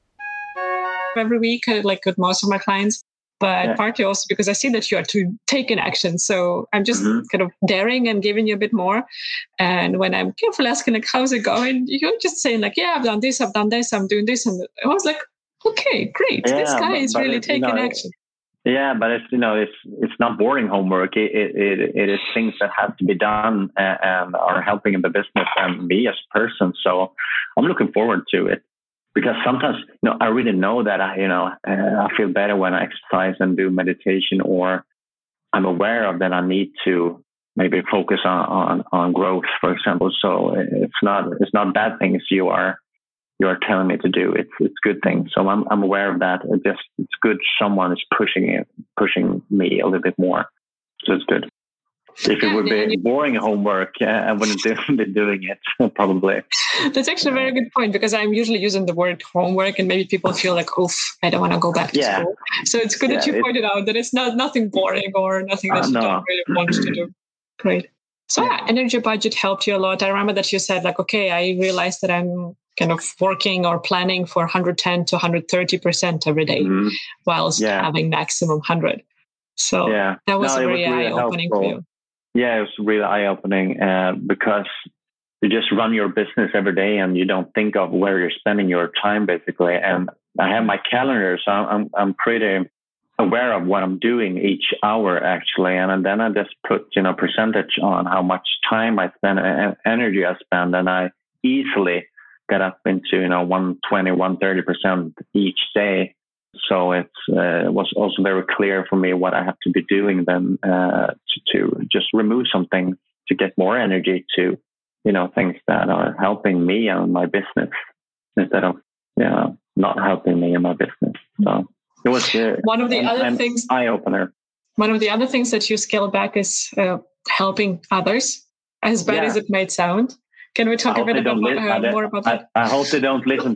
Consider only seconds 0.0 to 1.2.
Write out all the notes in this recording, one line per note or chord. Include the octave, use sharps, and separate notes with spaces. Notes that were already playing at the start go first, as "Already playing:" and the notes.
G#5
F#4 C#5 C#6
F#5 A#5
C#5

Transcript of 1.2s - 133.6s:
every week, uh, like with most of my clients but yeah. partly also because I see that you are to take an action. So I'm just mm-hmm. kind of daring and giving you a bit more. And when I'm careful asking like, how's it going? You're just saying like, yeah, I've done this, I've done this, I'm doing this. And I was like, okay, great. Yeah, this guy but, is really taking you know, action. Yeah, but it's you know it's it's not boring homework. It it, it is things that have to be done and, and are helping in the business and me as a person. So I'm looking forward to it because sometimes you know I really know that I you know uh, I feel better when I exercise and do meditation or I'm aware of that I need to maybe focus on on, on growth for example. So it's not it's not bad things you are you are telling me to do. It's it's good things. So I'm I'm aware of that. It just it's good someone is pushing it pushing me a little bit more. So it's good if it would be boring homework, I wouldn't be doing it probably. That's actually a very good point because I'm usually using the word homework, and maybe people feel like, "Oof, I don't want to go back to yeah. school." So it's good yeah, that you pointed out that it's not nothing boring or nothing that uh, you no. don't really want to do. Great. So yeah, energy budget helped you a lot. I remember that you said like, "Okay, I realized that I'm." kind of working or planning for 110 to 130 percent every day, mm-hmm. whilst yeah. having maximum 100 so yeah. that was no, very really eye-opening for you yeah, it was really eye opening uh, because you just run your business every day and you don't think of where you're spending your time basically. And I have my calendar, so I'm I'm pretty aware of what I'm doing each hour actually, and then I just put you know percentage on how much time I spend and energy I spend, and I easily get up into you know 120, 130 percent each day so it uh, was also very clear for me what I have to be doing then uh, to, to, just remove something to get more energy to, you know, things that are helping me and my business instead of, you know, not helping me in my business. So it was uh, one of the an, other an things eye opener. One of the other things that you scale back is uh, helping others, as bad yeah. as it might sound. Can we talk a bit about, uh, more about that? I, I, hope they don't listen